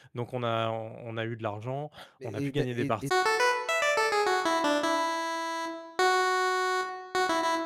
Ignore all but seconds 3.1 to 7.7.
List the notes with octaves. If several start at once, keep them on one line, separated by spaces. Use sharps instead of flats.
F#4
A4
B4
E5
D5
A4
G#4
F#4
E4
D4
E4
F#4
F#4
E4
E4